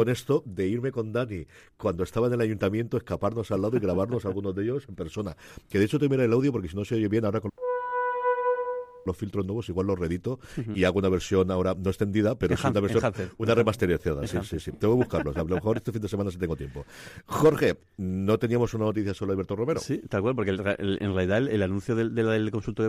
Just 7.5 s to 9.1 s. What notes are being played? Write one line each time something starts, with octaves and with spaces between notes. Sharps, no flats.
B4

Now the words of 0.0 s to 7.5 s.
con esto de irme con Dani cuando estaba en el ayuntamiento, escaparnos al lado y grabarnos algunos de ellos en persona. Que de hecho te mira el audio porque si no se oye bien ahora con